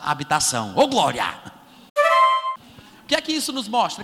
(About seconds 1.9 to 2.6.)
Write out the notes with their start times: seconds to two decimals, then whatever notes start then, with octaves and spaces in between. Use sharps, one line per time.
1.97 D5
2.03 E5
2.10 C6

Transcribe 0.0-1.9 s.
habitação. Ô oh, glória!